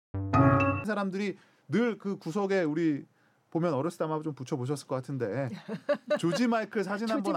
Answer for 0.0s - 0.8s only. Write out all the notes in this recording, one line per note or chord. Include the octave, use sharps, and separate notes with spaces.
G2
D#1 C2 C#4 D#6
E7